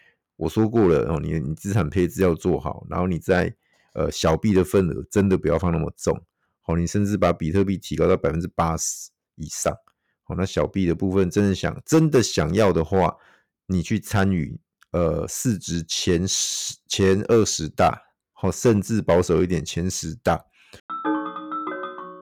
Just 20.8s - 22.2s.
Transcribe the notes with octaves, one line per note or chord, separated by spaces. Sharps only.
E6
D#4 A4 C#5 D#6
C#6
D#6
D#6
E6
F#4 C#5 D#6
D#6
C#6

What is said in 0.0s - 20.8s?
我说过了哦，你你资产配置要做好，然后你在呃小币的份额真的不要放那么重，好，你甚至把比特币提高到百分之八十以上，好，那小币的部分真的想真的想要的话，你去参与。呃，市值前十、前二十大，好，甚至保守一点，前十大，